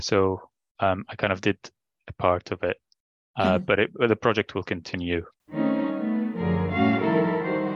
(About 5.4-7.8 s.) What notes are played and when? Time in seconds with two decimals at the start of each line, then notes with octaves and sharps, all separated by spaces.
5.51 D#3 G3 A3 C4 C#4 D#4
5.94 A3 B3
6.37 F#2 D3 F3 G#4 A#4
6.72 A2 G3 A3 C#4 F#4 F5
7.02 D#3 F3 G3 E4 A4 A#4
7.40 D#3 G3 F#4 C5